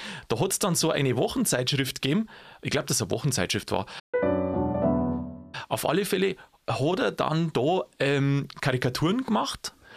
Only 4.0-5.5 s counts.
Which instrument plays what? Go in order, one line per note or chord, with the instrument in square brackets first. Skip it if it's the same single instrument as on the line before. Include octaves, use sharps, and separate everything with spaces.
[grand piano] B4
F#2 F#3 D4 D5
E1 E2 B2 F#3 D4
D5
F#1 E2 D3 B3 E5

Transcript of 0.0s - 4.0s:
Da hat es dann so eine Wochenzeitschrift gegeben, ich glaube, dass es eine Wochenzeitschrift war.